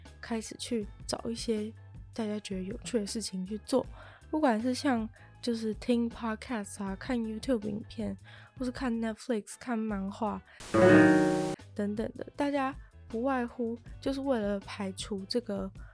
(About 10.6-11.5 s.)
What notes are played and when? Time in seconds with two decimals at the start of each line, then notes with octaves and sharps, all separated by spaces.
10.74 A2
10.81 F#3
10.89 D#3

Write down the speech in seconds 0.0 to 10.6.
开始去找一些大家觉得有趣的事情去做，不管是像 就是听 podcast 啊、看 YouTube 影片，或是看 Netflix、看漫画